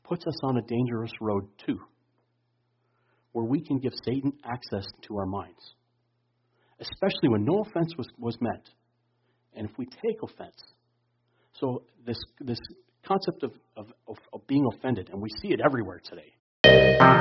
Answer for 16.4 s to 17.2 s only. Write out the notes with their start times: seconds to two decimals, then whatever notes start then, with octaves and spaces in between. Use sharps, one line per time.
16.64 C2 D#5
17.00 C3 F3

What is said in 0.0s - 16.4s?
puts us on a dangerous road too, where we can give Satan access to our minds, especially when no offense was, was meant. And if we take offense, so this, this concept of, of, of, of being offended, and we see it everywhere today.